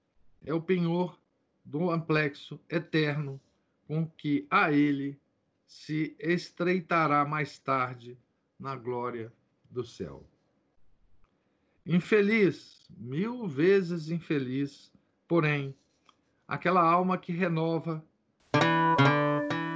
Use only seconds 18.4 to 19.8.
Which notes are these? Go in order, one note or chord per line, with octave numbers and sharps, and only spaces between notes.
D3
E3
C#3
D3
E3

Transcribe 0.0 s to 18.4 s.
é o penhor do amplexo eterno com que a ele se estreitará mais tarde na glória do céu. Infeliz, mil vezes infeliz, porém, aquela alma que renova